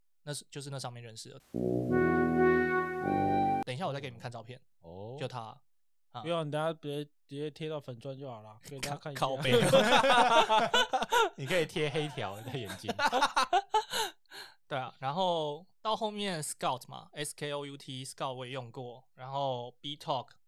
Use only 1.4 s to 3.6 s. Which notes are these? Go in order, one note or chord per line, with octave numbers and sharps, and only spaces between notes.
B1
E2 F#4
F#4
G1 G5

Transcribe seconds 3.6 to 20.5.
等一下我再给你们看照片，哦，就他。啊不用，你等下直接直接贴到粉砖就好了，给大家看一下。靠 背，你可以贴黑条在眼睛。对啊，然后到后面 Scout 嘛，S K O U T Scout 我也用过，然后 B Talk，